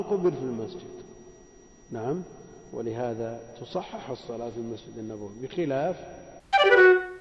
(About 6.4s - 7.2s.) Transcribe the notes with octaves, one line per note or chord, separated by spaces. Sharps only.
G5
D5
G4
B4
F#4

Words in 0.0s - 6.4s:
قبر في المسجد. نعم ولهذا تصحح الصلاة في المسجد النبوي بخلاف